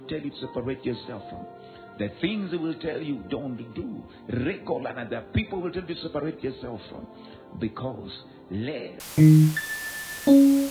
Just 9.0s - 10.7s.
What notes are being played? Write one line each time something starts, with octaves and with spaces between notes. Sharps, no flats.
D#3
A6
C#4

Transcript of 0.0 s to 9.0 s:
tell you to separate yourself from. The things will tell you don't do. Rekolana, the people will tell you to separate yourself from. Because Le